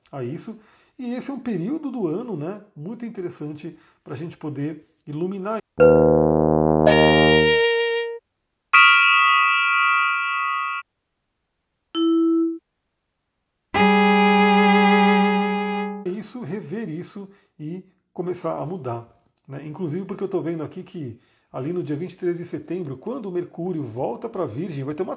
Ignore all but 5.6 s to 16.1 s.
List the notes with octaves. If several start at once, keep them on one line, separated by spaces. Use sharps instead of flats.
D#2 B4
A#4 D#5
C#6 D#6 F6 B6 D7 E7
E4
G3 G#4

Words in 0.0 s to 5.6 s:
a isso. E esse é um período do ano né, muito interessante para a gente poder iluminar